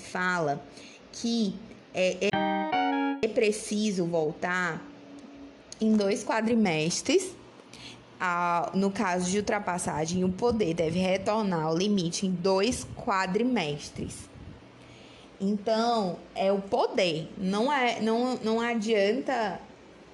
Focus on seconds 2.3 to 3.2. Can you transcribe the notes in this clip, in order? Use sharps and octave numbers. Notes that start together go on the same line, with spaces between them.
G3 D#4 G5
C#4 A#4 F#5
G#5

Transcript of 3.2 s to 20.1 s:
é preciso voltar em dois quadrimestres. A, no caso de ultrapassagem, o poder deve retornar ao limite em dois quadrimestres. Então, é o poder. Não, é, não, não adianta